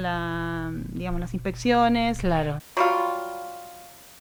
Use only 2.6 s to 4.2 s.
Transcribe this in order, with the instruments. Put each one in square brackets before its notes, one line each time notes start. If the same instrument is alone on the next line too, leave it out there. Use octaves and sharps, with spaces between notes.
[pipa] F#3 G3 F4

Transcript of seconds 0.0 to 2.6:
la, digamos, las inspecciones, Claro.